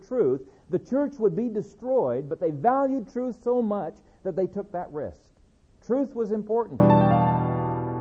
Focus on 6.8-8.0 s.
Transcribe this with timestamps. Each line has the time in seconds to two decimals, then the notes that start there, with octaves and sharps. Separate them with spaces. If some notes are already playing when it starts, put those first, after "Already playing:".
Already playing: E2 B2 G3 D4
6.90 A5
7.00 G5
7.11 F5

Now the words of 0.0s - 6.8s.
truth, the church would be destroyed, but they valued truth so much that they took that risk. Truth was important